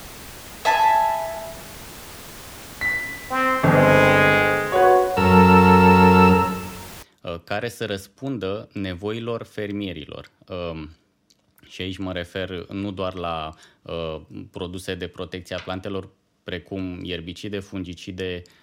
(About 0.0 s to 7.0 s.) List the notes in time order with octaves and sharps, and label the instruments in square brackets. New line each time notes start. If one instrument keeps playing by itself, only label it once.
[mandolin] E5 G#5 A5 B5
[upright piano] B6
[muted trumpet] C4
[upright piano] G1 [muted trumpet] G#3 [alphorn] C4
[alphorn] F#4 [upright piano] B4 C#5
[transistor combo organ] F#2 A4 A#4 E6